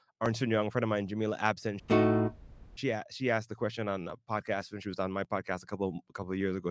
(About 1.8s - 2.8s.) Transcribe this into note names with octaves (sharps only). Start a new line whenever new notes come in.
A2 A3 D#4 F#4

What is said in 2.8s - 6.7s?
She she asked the question on a podcast when she was on my podcast a couple a couple of years ago.